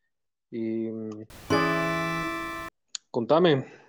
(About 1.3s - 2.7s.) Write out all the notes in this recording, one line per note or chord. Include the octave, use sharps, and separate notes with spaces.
E3 C#4 G#4 D5 E5 C6 D6 A6